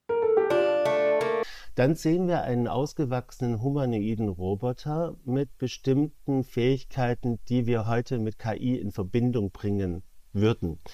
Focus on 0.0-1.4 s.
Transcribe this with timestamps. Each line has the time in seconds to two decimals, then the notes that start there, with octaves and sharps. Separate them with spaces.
0.09 A#4
0.22 A4
0.37 G4
0.50 D4 F4
0.85 A3
1.21 A#3